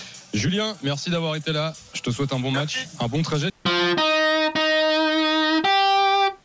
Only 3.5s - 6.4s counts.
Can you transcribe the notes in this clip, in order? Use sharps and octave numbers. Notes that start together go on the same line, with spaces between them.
F3
D#4
D#4
G4